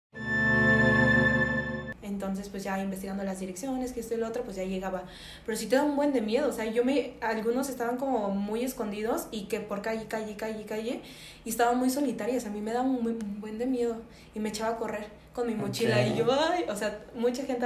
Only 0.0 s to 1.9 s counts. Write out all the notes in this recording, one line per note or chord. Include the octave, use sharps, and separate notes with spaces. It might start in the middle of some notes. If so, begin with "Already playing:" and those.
D2 B2 A3 C5 A6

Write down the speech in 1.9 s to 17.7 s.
Entonces, pues ya investigando las direcciones, que esto y lo otro, pues ya llegaba. Pero sí te da un buen de miedo, o sea, yo me, algunos estaban como muy escondidos y que por calle, calle, calle, calle, y estaban muy solitarias. A mí me daba un, buen de miedo y me echaba a correr con mi mochila y yo, ay, o sea, mucha gente